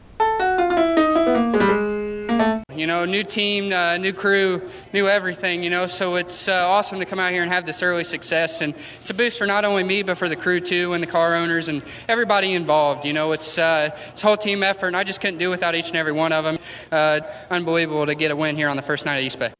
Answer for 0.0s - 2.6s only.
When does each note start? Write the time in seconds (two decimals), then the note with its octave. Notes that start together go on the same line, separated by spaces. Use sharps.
0.20 A4
0.40 F#4
0.58 F4
0.70 F4
0.77 E4
0.97 D#4
1.15 E4
1.27 B3
1.35 A#3
1.54 G#3
1.60 G3
1.68 G#3
2.29 A#3
2.39 A3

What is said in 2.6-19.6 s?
You know, new team, uh, new crew, new everything, you know, so it's uh, awesome to come out here and have this early success. And it's a boost for not only me, but for the crew too, and the car owners and everybody involved. You know, it's, uh, it's a whole team effort, and I just couldn't do without each and every one of them. Uh, unbelievable to get a win here on the first night at East Bay.